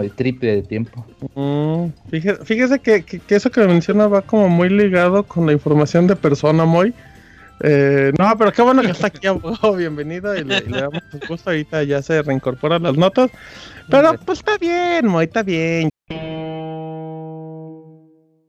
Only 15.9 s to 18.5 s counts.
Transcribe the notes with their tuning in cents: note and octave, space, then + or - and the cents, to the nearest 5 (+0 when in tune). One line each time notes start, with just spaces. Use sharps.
D#3 +40